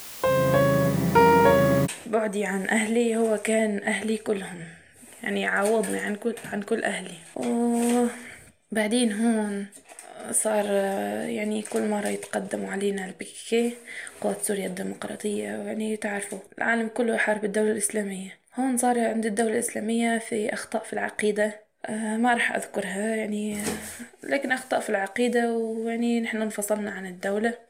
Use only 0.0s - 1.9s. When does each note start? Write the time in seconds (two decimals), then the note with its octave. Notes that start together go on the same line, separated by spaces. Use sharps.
0.23 F2 C#3 E3 G3 C5
0.54 C#5
1.15 A#4
1.45 C#5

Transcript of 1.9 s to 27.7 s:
بعدي عن أهلي هو كان أهلي كلهم. يعني عوضني عن كل عن كل أهلي. وبعدين هون صار يعني كل مرة يتقدموا علينا البيكي قوات سوريا الديمقراطية. يعني تعرفوا العالم كله يحارب الدولة الإسلامية. هون صار عند الدولة الإسلامية في أخطاء في العقيدة. آه، ما راح أذكرها يعني لكن أخطاء في العقيدة ويعني نحن انفصلنا عن الدولة.